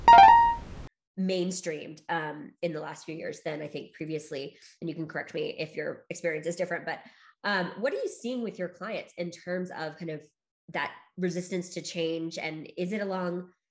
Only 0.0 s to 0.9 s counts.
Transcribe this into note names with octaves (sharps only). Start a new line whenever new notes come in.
A#5
F5
G5
A5
A#5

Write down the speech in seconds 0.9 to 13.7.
mainstreamed um, in the last few years than i think previously. And you can correct me if your experience is different but um, what are you seeing with your clients in terms of kind of that resistance to change? And is it along